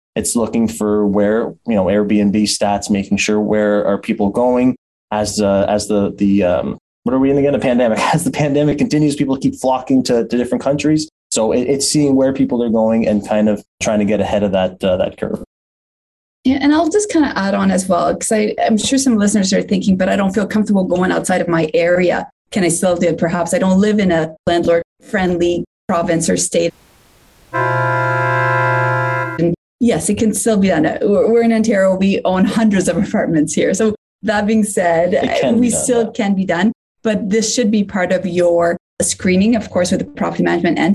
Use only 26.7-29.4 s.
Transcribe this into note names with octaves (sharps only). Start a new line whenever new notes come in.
B2 E4 F4 C5